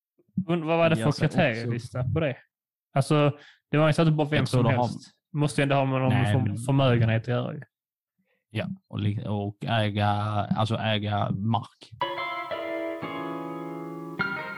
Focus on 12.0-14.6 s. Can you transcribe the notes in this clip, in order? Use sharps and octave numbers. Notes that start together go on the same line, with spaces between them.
F4 C#5 B5
E4 F5 C6 E6
E4 G#4 A#4 D5 E5
E3 C#4 F4 G#4
G3 F6
D#4 A#4 C5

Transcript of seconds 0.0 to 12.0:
Vad var det för kriterielista på det? Alltså, det var ju så att det bara vem som det har- helst. Måste ju ändå ha med någon Nej, men- förmögenhet att göra ju. Ja, och, och äga, alltså äga mark.